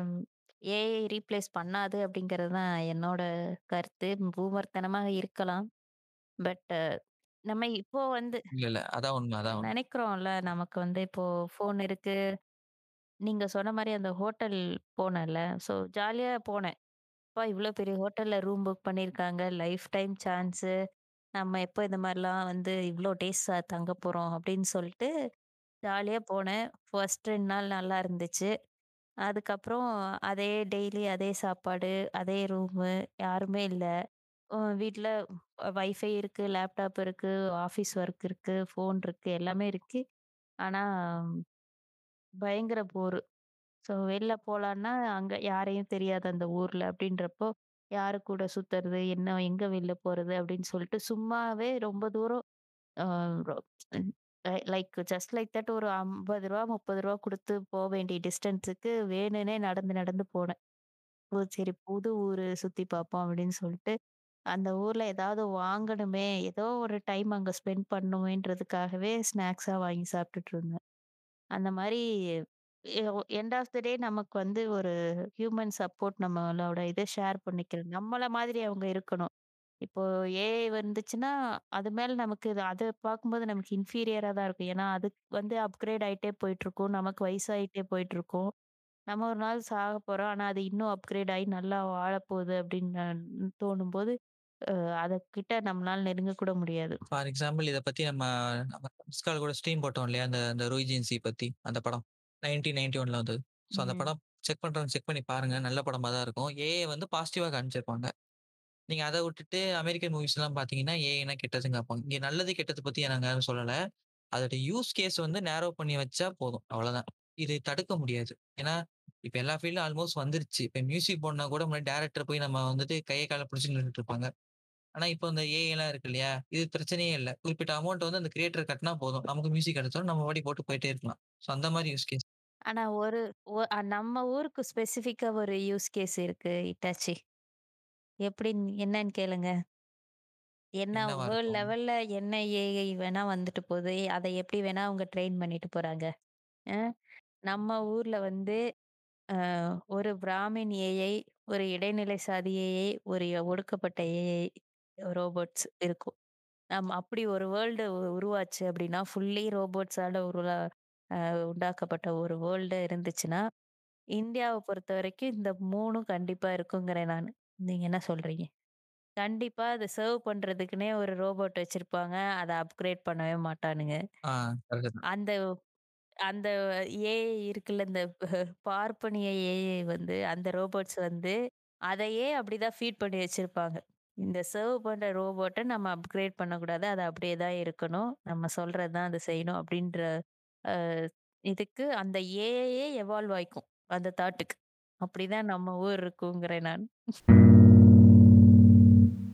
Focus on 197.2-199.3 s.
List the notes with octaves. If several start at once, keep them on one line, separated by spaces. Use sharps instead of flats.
G2 A#2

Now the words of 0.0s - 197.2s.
ஏஐ ரீப்ளேஸ் பண்ணாது அப்படிங்கிறது தான் என்னோட கருத்து. பூமர்த்தனமாக இருக்கலாம். பட் நம்ம இப்போ வந்து இல்ல, இல்ல. அதான் உண்ம, அதான் உண்ம. நினைக்கிறோம்ல, நமக்கு வந்து இப்போ ஃபோன் இருக்கு. நீங்க சொன்ன மாரி அந்த ஹோட்டல் போனேன்ல, ஸோ ஜாலியா போனேன். அப்பா இவ்ளோ பெரிய ஹோட்டல்ல ரூம் புக் பண்ணியிருக்காங்க. Lifetime chance. நம்ம எப்போ இந்த மாரிலாம் வந்து இவ்ளோ டேஸ் தங்க போறோம் அப்படின்னு சொல்லிட்டு ஜாலியா போனேன். ஃபர்ஸ்ட் 2 நாள் நல்லா இருந்துச்சு. அதுக்கப்புறம் அதே டெய்லி அதே சாப்பாடு, அதே ரூமு, யாருமே இல்ல. வீட்டில் வீட்ல வைஃபை இருக்கு, லேப்டாப் இருக்கு, ஆஃபீஸ் ஒர்க் இருக்கு, ஃபோன் இருக்கு, எல்லாமே இருக்கு. ஆனா பயங்கர போரு. ஸோ வெளில போலான்னா, அங்க யாரையும் தெரியாது அந்த ஊர்ல அப்படின்றப்போ, யாரு கூட சுத்துறது, என்ன எங்க வெளில போறது அப்படின்னு சொல்லிட்டு சும்மாவே ரொம்ப தூரம் அ ரொ லைக் ஜஸ்ட் லைக் தட் ஒரு ரூ. 50 ரூ. 30 குடுத்து போ வேண்டிய டிஸ்டன்ஸுக்கு வேணுன்னே நடந்து நடந்து போனேன். ஓ! சரி புது ஊரு சுத்தி பார்ப்போம் அப்படின்னு சொல்லிட்டு, அந்த ஊர்ல ஏதாவது வாங்கணுமே, ஏதோ ஒரு டைம் அங்க ஸ்பெண்ட் பண்ணணுமேன்றதுக்காகவே ஸ்நாக்ஸா வாங்கி சாப்பிட்டுட்டு இருந்தேன். அந்த மாரி எ எண்ட் ஆஃப் த டே நமக்கு வந்து ஒரு ஹியூமன் சப்போர்ட் நம்மளோட இத ஷேர் பண்ணிக்கிறது. நம்மள மாதிரி அவங்க இருக்கணும். இப்போ ஏஐ வந்துச்சுன்னா, அது மேல நமக்கு அத பார்க்கும்போது நமக்கு இன்ஃபீரியரா தான் இருக்கும். ஏன்னா, அது வந்து அப்கிரேட் ஆயிட்டே போயிட்டுருக்கும். நமக்கு வயசாயிட்டே போயிட்டுருக்கும். நம்ம ஒரு நாள் சாக போறோம். ஆனா, அது இன்னும் அப்கிரேட் ஆயி நல்லா வாழப்போகுது அப்படின்னு தோணும்போது, அ அதகிட்ட நம்மளால நெருங்க கூட முடியாது. ஃபார் எக்ஸாம்பிள் இத பத்தி நம்ம நம்ம மிஸ்கால் கூட ஸ்ட்ரீம் போட்டோம் இல்லையா? அந்த அந்த ரூய்ஜென்சி பத்தி அந்த படம். 1991ல வந்தது. ஸோ அந்த ம். படம் செக் பண்றவங்க செக் பண்ணி பாருங்க. நல்ல படமா தான் இருக்கும். ஏஐ வந்து பாசிட்டிவா காமிச்சிருப்பாங்க. நீங்க அத விட்டுட்டு அமெரிக்கன் மூவிஸ்லாம் பார்த்தீங்கன்னா, ஏஐனா கெட்டதுன்னு காப்பாங்க. இங்க நல்லது கெட்டத பத்தி நாங்க யாரும் சொல்லல. அதோட யூஸ் கேஸ் வந்து நேரோ பண்ணி வச்சா போதும். அவ்வளோதான். இது தடுக்க முடியாது. ஏன்னா, இப்ப எல்லா ஃபீல்டும் ஆல்மோஸ்ட் வந்துருச்சு. இப்ப மியூசிக் போடனா கூட முன்னாடி டைரக்டர் போய் நம்ம வந்துட்டு கைய கால பிடிச்சு நின்னுட்டு இருப்பாங்க. ஆனா, இப்போ இந்த ஏஐலாம் இருக்கு இல்லையா? இது பிரச்சனையே இல்ல. குறிப்பிட்ட அமௌண்ட் வந்து அந்த கிரியேட்டர் கட்டுனா போதும். நமக்கு மியூசிக் கிடைச்சிரும். நம்ம பாட்டுக்கு போட்டு போயிட்டே இருக்கலாம். ஸோ அந்த மாரி யூஸ் கேஸ். ஆனா ஒரு நம்ம ஊருக்கு ஸ்பெசிஃபிக்கா ஒரு யூஸ் கேஸ் இருக்கு இட்டாச்சி. எப்படின்னு என்னன்னு கேளுங்க. என்ன வேர்ல்ட்? லெவல்ல என்ன ஏஐ வேணா வந்துட்டு போது. அத எப்படி வேணா அவங்க ட்ரெயின் பண்ணிட்டு போறாங்க. நம்ம ஊர்ல வந்து ஒரு பிராமின் ஏஐ, ஒரு இடைநிலை சாதி ஏஐ, ஒரு ஒடுக்கப்பட்ட ஏஐ ரோபோட்ஸ் இருக்கும். ஆமா அப்படி ஒரு வேர்ல்டு உருவாச்சு அப்படின்னா, ஃபுல்லி ரோபோட்ஸால உருவா அ உண்டாக்கப்பட்ட ஒரு வேர்ல்டு இருந்துச்சுன்னா, இந்தியாவ பொறுத்தவரைக்கும் இந்த 3ம் கண்டிப்பா இருக்குங்கிறேன் நானு. நீங்க என்ன சொல்றீங்க? கண்டிப்பா அத சர்வ் பண்றதுக்குன்னே ஒரு ரோபோட் வச்சிருப்பாங்க. அத அப்கிரேட் பண்ணவே மாட்டானுங்க. ஆ கரெக்ட் தான். அந்த அந்த ஏஐ இருக்குல்ல, இந்த பார்ப்பனிய ஏஐ வந்து அந்த ரோபோட்ஸ் வந்து அதையே அப்படிதான் ஃபீட் பண்ணி வச்சிருப்பாங்க. இந்த சர்வ் பண்ற ரோபோட்ட நம்ம அப்கிரேட் பண்ணக்கூடாது. அது அப்படியே தான் இருக்கணும். நம்ம சொல்றது தான் அது செய்யணும் அப்படின்ற அ இதுக்கு அந்த ஏஐயே எவால்வ் ஆயிக்கும். அந்த தாட்டுக்கு. அப்படிதான் நம்ம ஊர் இருக்குங்கிறேன் நான்.